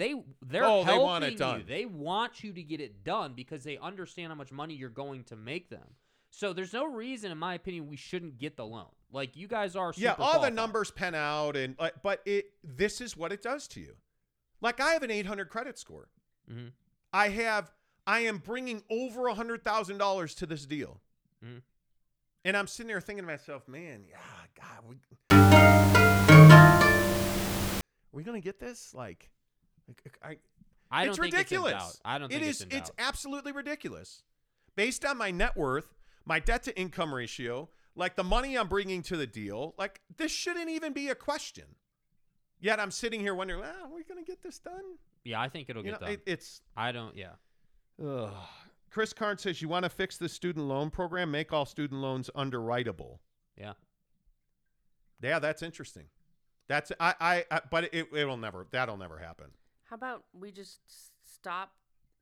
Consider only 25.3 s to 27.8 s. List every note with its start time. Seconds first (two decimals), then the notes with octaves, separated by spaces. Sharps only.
25.31 G2
25.52 D#4 F5
25.95 B4 F5
26.28 D#3 C#5
26.49 E4 F4 D#5 A5
26.81 D5